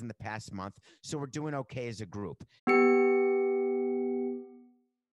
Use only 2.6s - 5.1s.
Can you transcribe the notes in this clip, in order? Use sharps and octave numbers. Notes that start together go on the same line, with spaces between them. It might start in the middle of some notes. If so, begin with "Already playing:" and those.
B3 G4 C#7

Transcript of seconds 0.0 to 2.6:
in the past month. So we're doing okay as a group.